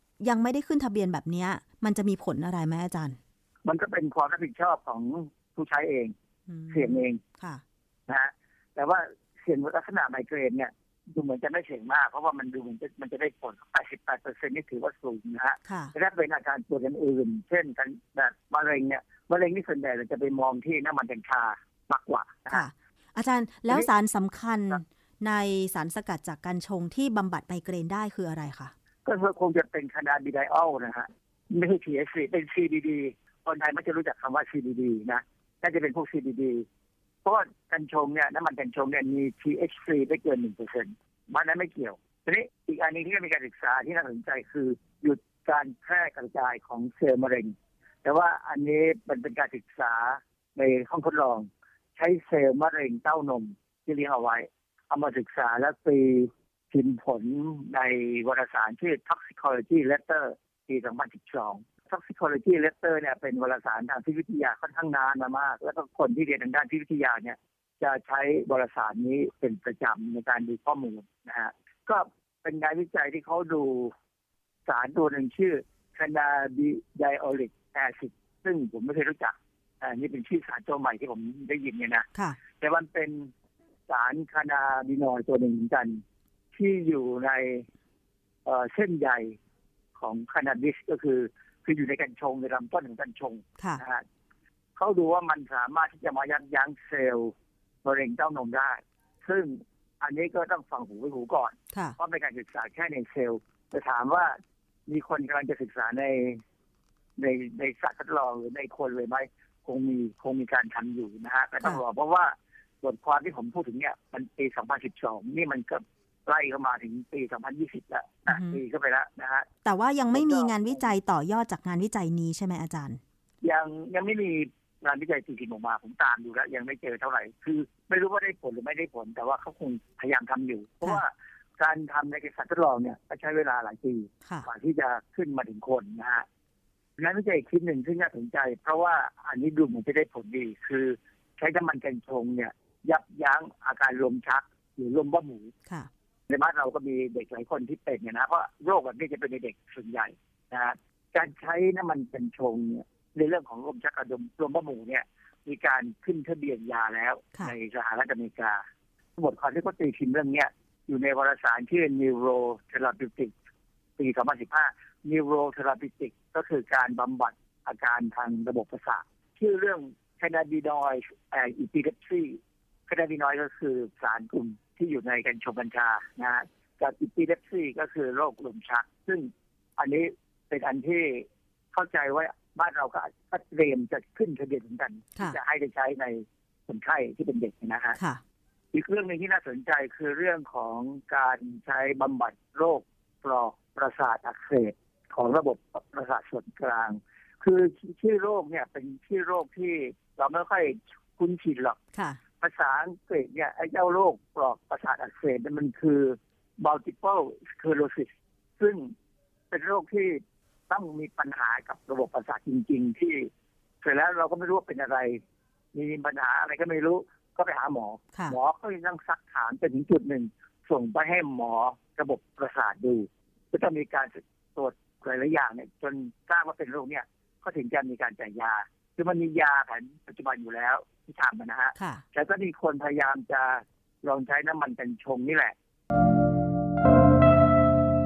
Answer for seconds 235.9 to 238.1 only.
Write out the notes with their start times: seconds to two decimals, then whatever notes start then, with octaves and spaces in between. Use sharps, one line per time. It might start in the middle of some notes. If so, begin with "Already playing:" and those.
Already playing: C2 C3 F3 A3 D4 D5 F5
236.77 F5
236.84 E2 C3 G3 A#3 D4 C5 E5
237.22 E5